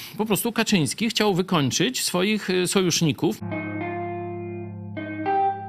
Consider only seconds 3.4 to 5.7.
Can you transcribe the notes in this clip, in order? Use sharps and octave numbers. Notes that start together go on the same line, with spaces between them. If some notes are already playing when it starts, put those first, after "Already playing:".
Already playing: G#2 F3
D#4
F4
D#4
G4